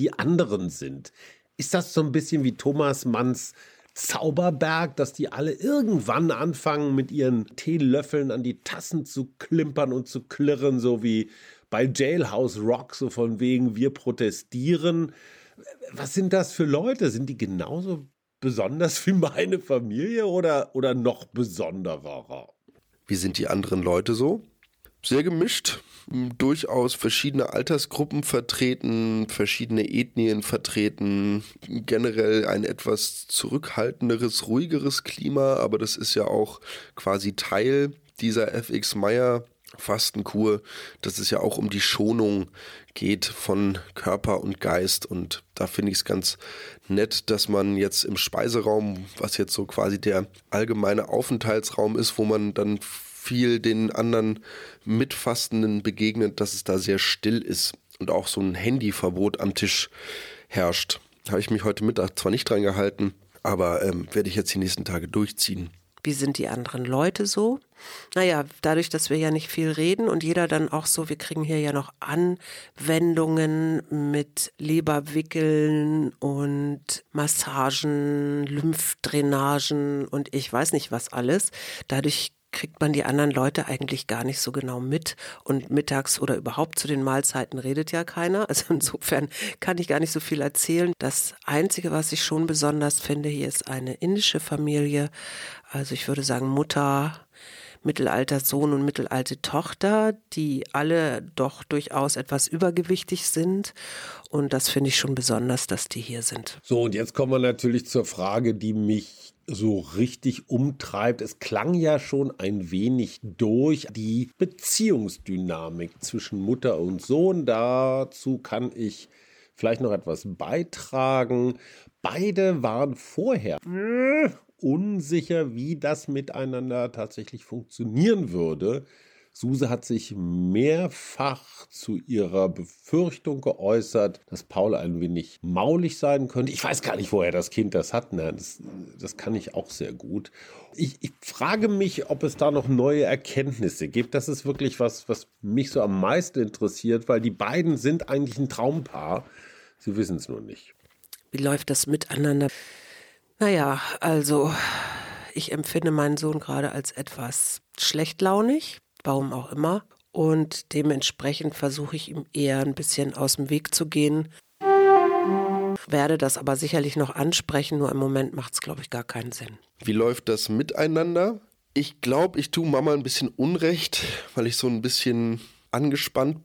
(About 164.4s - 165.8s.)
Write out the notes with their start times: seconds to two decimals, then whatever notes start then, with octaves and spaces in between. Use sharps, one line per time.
164.63 G4
164.96 F4
165.28 G3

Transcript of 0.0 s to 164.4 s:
die anderen sind. Ist das so ein bisschen wie Thomas Manns Zauberberg, dass die alle irgendwann anfangen, mit ihren Teelöffeln an die Tassen zu klimpern und zu klirren, so wie bei Jailhouse Rock, so von wegen wir protestieren. Was sind das für Leute? Sind die genauso besonders wie meine Familie oder, oder noch besonderer? Wie sind die anderen Leute so? Sehr gemischt durchaus verschiedene Altersgruppen vertreten, verschiedene Ethnien vertreten, generell ein etwas zurückhaltenderes, ruhigeres Klima, aber das ist ja auch quasi Teil dieser FX Meyer Fastenkur, dass es ja auch um die Schonung geht von Körper und Geist. Und da finde ich es ganz nett, dass man jetzt im Speiseraum, was jetzt so quasi der allgemeine Aufenthaltsraum ist, wo man dann viel den anderen Mitfastenden begegnet, dass es da sehr still ist und auch so ein Handyverbot am Tisch herrscht. Habe ich mich heute Mittag zwar nicht dran gehalten, aber ähm, werde ich jetzt die nächsten Tage durchziehen. Wie sind die anderen Leute so? Naja, dadurch, dass wir ja nicht viel reden und jeder dann auch so, wir kriegen hier ja noch Anwendungen mit Leberwickeln und Massagen, Lymphdrainagen und ich weiß nicht was alles. Dadurch kriegt man die anderen Leute eigentlich gar nicht so genau mit. Und mittags oder überhaupt zu den Mahlzeiten redet ja keiner. Also insofern kann ich gar nicht so viel erzählen. Das Einzige, was ich schon besonders finde, hier ist eine indische Familie. Also ich würde sagen Mutter, mittelalter Sohn und mittelalte Tochter, die alle doch durchaus etwas übergewichtig sind. Und das finde ich schon besonders, dass die hier sind. So, und jetzt kommen wir natürlich zur Frage, die mich so richtig umtreibt. Es klang ja schon ein wenig durch die Beziehungsdynamik zwischen Mutter und Sohn. Dazu kann ich vielleicht noch etwas beitragen. Beide waren vorher unsicher, wie das miteinander tatsächlich funktionieren würde. Suse hat sich mehrfach zu ihrer Befürchtung geäußert, dass Paul ein wenig maulig sein könnte. Ich weiß gar nicht, woher das Kind das hat. Nein, das, das kann ich auch sehr gut. Ich, ich frage mich, ob es da noch neue Erkenntnisse gibt. Das ist wirklich was, was mich so am meisten interessiert, weil die beiden sind eigentlich ein Traumpaar. Sie wissen es nur nicht. Wie läuft das miteinander? Naja, also ich empfinde meinen Sohn gerade als etwas schlechtlaunig warum auch immer. Und dementsprechend versuche ich ihm eher ein bisschen aus dem Weg zu gehen,